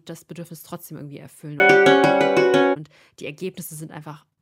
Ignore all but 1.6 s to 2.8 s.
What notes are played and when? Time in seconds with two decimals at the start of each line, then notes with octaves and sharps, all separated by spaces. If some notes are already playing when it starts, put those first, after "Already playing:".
Already playing: G3 C#4 F#5
1.69 G4
1.86 C#4
2.04 G3
2.21 B4
2.37 F#4
2.54 C#4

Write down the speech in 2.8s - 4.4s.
Und die Ergebnisse sind einfach